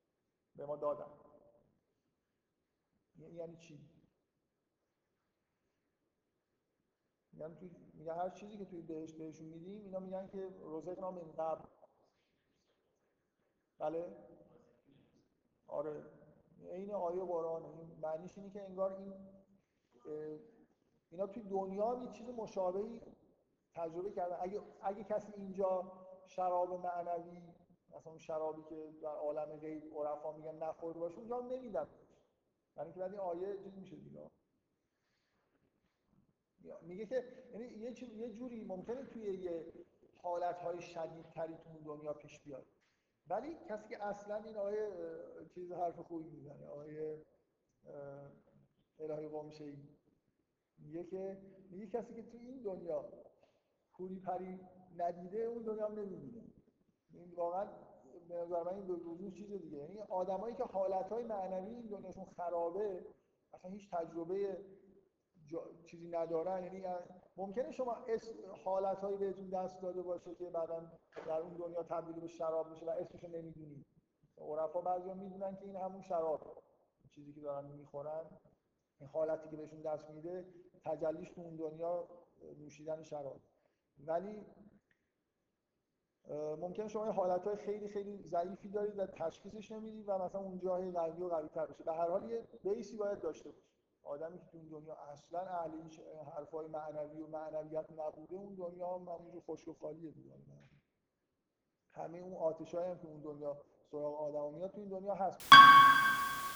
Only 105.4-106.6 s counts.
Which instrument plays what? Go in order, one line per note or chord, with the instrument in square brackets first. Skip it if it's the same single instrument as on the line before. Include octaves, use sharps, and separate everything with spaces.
[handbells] C#6 G6